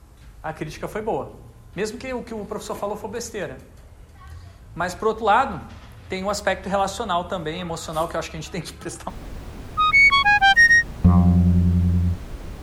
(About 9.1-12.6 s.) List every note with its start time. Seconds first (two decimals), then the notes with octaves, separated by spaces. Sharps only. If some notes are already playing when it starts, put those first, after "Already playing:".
9.78 D#6
9.93 C#7
10.11 C#6
10.25 G#5
10.41 G5
10.56 A#6
10.69 A#6
11.04 F2 F#3